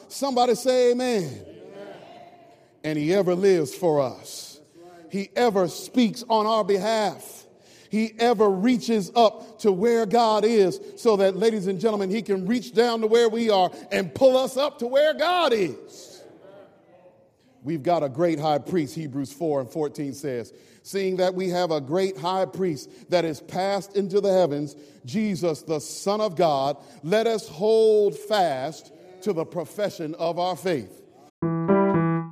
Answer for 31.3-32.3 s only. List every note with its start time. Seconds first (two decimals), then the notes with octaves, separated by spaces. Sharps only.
31.42 E3
31.68 G3 E4 G4
31.94 E3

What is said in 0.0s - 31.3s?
Somebody say amen and he ever lives for us. He ever speaks on our behalf. He ever reaches up to where God is so that, ladies and gentlemen, he can reach down to where we are and pull us up to where God is. We've got a great high priest, Hebrews 4 and 14 says, seeing that we have a great high priest that is passed into the heavens, Jesus, the Son of God, let us hold fast to the profession of our faith.